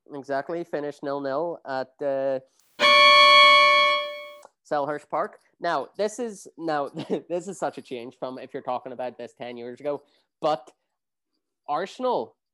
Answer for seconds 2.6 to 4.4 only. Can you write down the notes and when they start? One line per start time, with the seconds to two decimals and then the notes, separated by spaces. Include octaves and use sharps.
2.80 D5 C#6